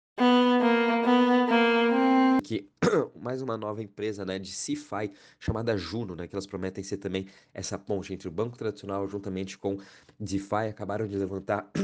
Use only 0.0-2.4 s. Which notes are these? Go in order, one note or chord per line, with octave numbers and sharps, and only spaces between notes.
B3
A#3
B3
A#3
C4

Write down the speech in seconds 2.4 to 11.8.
que mais uma nova empresa né, de CeFi chamada Juno, né, que elas prometem ser também essa ponte entre o banco tradicional juntamente com DeFi, acabaram de levantar